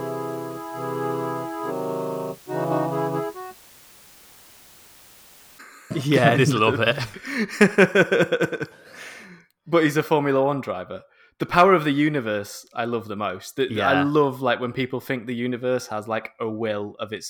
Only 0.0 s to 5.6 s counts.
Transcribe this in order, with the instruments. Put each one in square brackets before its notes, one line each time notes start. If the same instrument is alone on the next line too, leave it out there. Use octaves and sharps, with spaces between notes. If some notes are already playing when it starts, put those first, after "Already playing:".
Already playing: [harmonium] C3 E3 E4 G#4
C3 E3
C3 D#3 F#3
C#3 E3 D#4 F#4
D#4 F#4
E4 G#4
E4 G#4
F#4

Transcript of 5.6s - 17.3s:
Yeah, it is a little bit. but he's a Formula One driver. The power of the universe I love the most. The- I love like when people think the universe has like a will of its